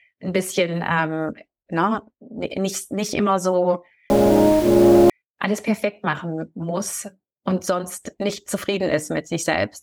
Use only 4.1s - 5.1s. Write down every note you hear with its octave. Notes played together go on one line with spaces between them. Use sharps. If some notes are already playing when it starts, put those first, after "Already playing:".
Already playing: A#2 G#3 C#4
D#4
A#2 G#3 C#4 F4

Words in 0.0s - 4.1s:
ein bisschen, ähm, ne, nicht, nicht immer so